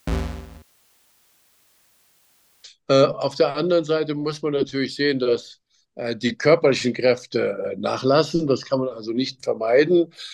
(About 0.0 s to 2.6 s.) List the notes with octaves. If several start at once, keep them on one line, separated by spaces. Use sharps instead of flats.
A1 D#2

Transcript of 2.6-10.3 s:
Äh, auf der anderen Seite muss man natürlich sehen, dass äh, die körperlichen Kräfte äh, nachlassen. Das kann man also nicht vermeiden.